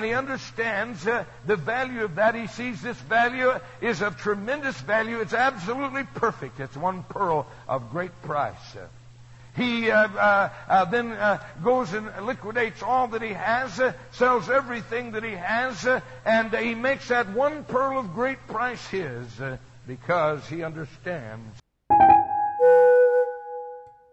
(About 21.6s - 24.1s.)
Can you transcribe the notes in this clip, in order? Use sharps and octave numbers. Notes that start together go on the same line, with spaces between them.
G#5
G5
G#5
B4